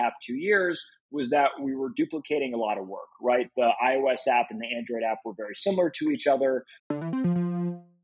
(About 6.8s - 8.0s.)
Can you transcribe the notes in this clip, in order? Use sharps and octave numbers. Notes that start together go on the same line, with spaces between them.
D3
E3
C4
F3
F3